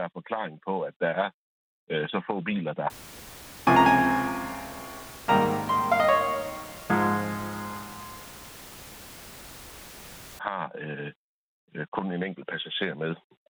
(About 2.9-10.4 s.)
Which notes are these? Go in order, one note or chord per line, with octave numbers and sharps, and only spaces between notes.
C#2 C3 F3 G#5
A#5
G#5
G#2 D#3 G3 A#3 A#5
C6
F5
D#5
C#5
G#2 F3 G#3